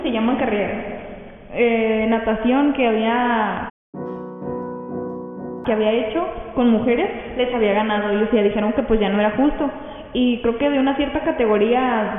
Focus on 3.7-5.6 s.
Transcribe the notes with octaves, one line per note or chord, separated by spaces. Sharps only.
D#3 F#3 B3 F#4 B4
D#3 F#3 B3 F#4 B4
D#3 F#3 B3 F#4 B4
D#3 F#3 B3 F#4 B4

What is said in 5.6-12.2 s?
que había hecho con mujeres les había ganado y o sea, dijeron que pues ya no era justo y creo que de una cierta categoría